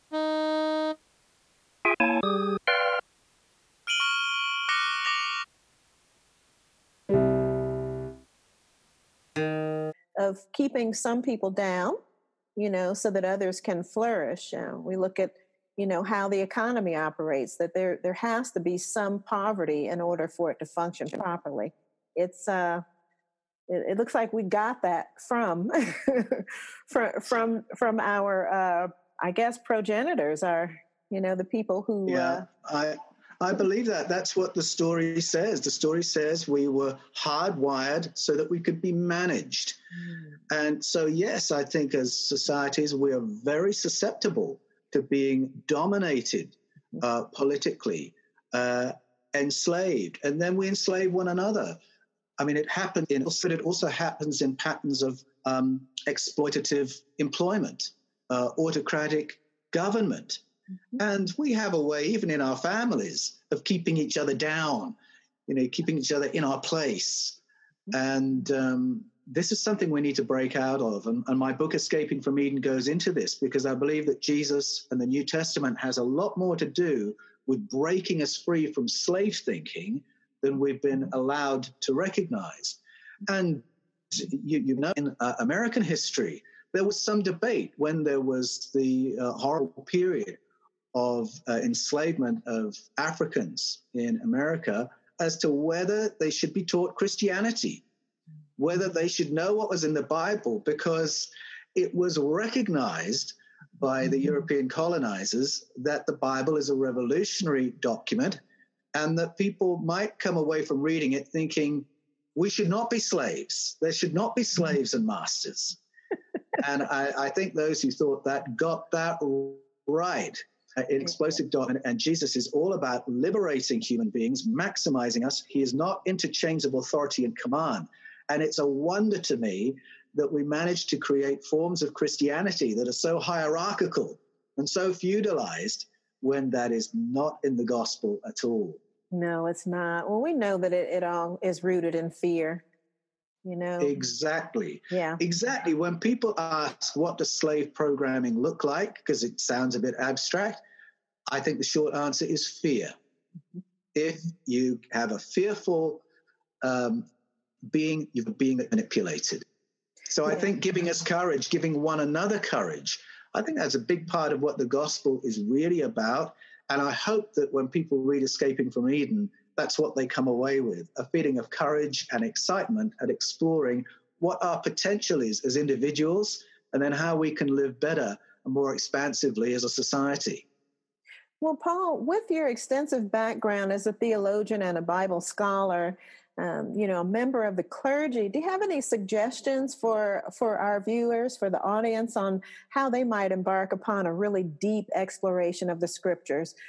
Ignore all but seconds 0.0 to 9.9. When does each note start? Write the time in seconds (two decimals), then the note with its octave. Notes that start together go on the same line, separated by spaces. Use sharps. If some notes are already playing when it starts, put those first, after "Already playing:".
0.12 D#4
1.85 F4 G#4 E5 G5 G#5
2.00 A#3 E4 C#5 G#5 A5
2.23 G3 G4 G#4 D#6
2.67 B4 D5 F5 G5 C6 F6
3.87 F6 D7 D#7 F#7 G7
4.00 C#6 F6 F#7
4.69 D6 F6 F#6 A#6 C#7
5.05 D6 A#6 F7
7.09 C2 G3
9.36 D#3